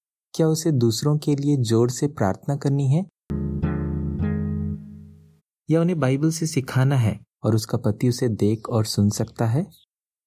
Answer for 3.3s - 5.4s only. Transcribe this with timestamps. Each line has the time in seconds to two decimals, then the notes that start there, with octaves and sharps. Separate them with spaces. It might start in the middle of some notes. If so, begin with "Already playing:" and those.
Already playing: D#2 D3 F3 G#3
3.62 D#2 D3 F3 G#3
4.19 F2 D#3 G#3